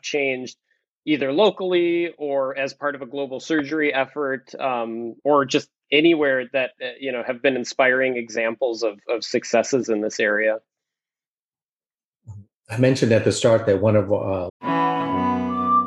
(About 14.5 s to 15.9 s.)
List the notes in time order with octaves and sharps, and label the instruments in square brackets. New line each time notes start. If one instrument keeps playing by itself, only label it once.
[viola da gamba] E3 C#4 [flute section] F#5 B5
[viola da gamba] F#2 B3
[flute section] D6